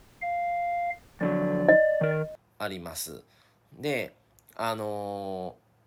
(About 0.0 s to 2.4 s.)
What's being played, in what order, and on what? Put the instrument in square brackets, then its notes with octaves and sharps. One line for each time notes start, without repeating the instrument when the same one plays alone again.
[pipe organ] F5
[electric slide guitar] F2 D3 F#3 [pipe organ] D5
[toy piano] D#5
[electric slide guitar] D#3 A#4